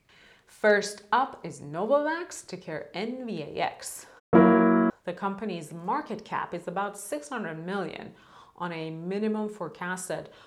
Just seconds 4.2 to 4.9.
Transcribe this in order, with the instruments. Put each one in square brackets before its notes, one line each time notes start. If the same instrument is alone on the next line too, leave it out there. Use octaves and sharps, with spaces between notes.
[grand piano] F#3 A#3 E4 A#4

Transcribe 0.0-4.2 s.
First up is Novavax, ticker NVAX.